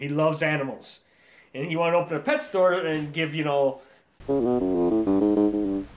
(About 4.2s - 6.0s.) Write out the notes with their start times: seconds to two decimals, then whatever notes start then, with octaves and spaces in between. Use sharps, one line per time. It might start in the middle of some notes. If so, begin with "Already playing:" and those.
4.28 C#3
4.40 A#2
4.45 B2
4.60 F#2
4.75 F2
4.90 A2
5.06 G2
5.21 G#2
5.37 G#2
5.53 G#2
5.65 G2